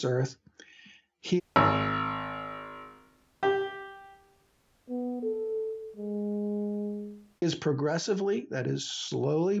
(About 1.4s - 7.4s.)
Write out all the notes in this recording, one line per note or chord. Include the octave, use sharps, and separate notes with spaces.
G#1 E6
G4
B3
A4
G#3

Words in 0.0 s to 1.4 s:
earth. He